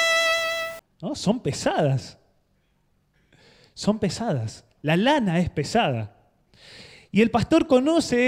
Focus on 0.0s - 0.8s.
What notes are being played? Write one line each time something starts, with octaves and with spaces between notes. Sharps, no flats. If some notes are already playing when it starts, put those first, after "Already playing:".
Already playing: E5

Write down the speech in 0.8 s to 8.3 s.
¿no? son pesadas. Son pesadas. La lana es pesada. Y el pastor conoce